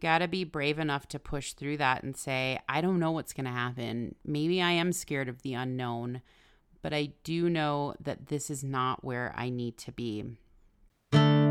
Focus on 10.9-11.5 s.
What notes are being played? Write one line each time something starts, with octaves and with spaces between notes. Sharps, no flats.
D3 A3 A4